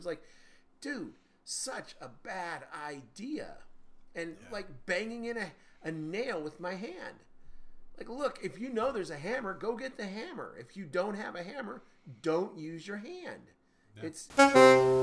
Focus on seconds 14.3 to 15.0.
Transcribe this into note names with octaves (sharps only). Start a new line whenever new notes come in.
C#4
C3 C4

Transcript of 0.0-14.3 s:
it's like, dude, such a bad idea. And like banging in a, a nail with my hand. Like, look, if you know there's a hammer, go get the hammer. If you don't have a hammer, don't use your hand. It's